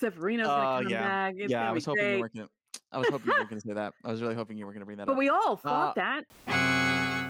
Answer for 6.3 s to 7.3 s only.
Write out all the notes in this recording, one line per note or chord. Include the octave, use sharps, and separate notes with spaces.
F#2 C3 G#4 F#5 C#6 E6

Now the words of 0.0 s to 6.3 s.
Severino's going Oh, to come yeah. back. It's yeah, I was hoping you weren't gonna I was hoping you were gonna say that. I was really hoping you were gonna bring that But up. But we all thought Uh, that.